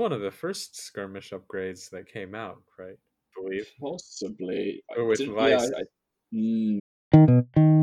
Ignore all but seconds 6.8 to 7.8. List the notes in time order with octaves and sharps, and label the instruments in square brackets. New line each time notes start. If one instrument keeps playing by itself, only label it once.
[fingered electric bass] D#3
B2
D#3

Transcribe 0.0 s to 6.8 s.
one of the first skirmish upgrades that came out, right? I believe. Possibly. Or with Vice. Yeah, I, I, mm,